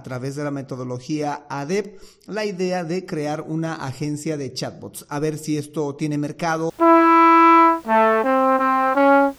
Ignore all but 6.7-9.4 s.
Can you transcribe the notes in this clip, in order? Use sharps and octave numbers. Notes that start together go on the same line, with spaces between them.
E4
A3
C4
C4
C#4